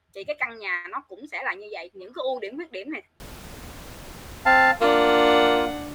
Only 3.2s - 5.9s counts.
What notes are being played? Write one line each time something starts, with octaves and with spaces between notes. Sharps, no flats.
C4 F5 A5
A#3 D4 F4 F#5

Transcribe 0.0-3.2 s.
Thì cái căn nhà nó cũng sẽ là như vậy. Những cái ưu điểm khuyết điểm này